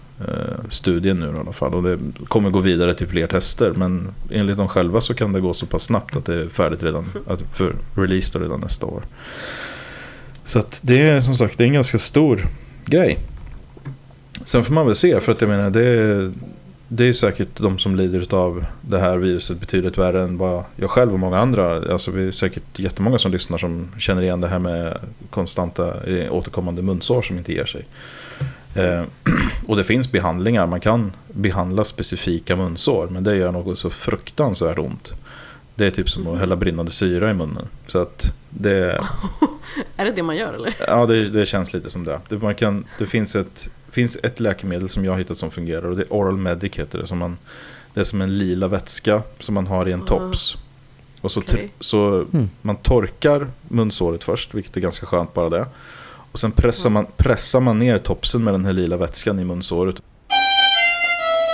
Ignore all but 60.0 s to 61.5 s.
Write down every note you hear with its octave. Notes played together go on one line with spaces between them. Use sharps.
G5
F5
E5